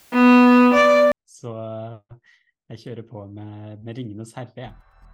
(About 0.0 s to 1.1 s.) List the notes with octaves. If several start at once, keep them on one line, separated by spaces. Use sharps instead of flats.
B3
D5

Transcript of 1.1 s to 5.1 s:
Så uh, jeg kjører på med, med 'Ringenes herre', jeg.